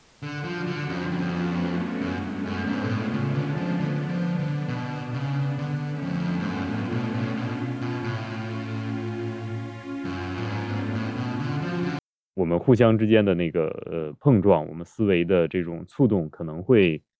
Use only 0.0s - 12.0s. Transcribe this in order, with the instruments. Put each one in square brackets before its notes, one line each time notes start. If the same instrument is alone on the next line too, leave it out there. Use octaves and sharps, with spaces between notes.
[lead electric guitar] D3
F3
[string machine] D4 F#4
[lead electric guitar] D3
[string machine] C#4 F4
[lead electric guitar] F2
[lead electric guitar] F2 [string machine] B3 D4
[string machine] A3 C#4
[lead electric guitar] F#2 [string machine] G#3 B3
[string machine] A3 C#4
[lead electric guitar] F#2
[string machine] B3 D4
[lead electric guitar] G#2
B2
[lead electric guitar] A2 [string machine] C#4 F4
[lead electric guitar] C#3
[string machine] C#4 F4
[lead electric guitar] D3
[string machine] B3 D4
[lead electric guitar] F3
[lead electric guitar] D3 [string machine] B3 D4
[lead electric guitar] F3
D3
B2
C#3
D3
[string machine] A3 C#4
[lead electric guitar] F2
[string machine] B3 D4
[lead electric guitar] G#2
[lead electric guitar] F#2 [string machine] C#4 F4
[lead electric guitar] A2
B2
A2
B2
B2
A2
F#2
[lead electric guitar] A2 [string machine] B3 D4
[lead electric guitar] G#2
[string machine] A3 C#4
[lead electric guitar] A2
B2
[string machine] C#4 F4
[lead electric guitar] D3
[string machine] D4 F#4
[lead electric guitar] F3
D3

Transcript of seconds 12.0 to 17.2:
我们互相之间的那个呃碰撞，我们思维的这种触动，可能会